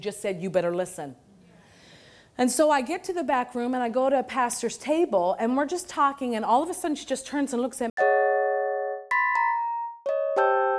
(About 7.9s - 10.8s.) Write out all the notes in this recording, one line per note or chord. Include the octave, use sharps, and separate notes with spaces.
G#4 C#5 D#5 F#5 A6
B5 C6 A6 B6
A#5
C#5 D#5
G4 C5 G5 A5 E6 G6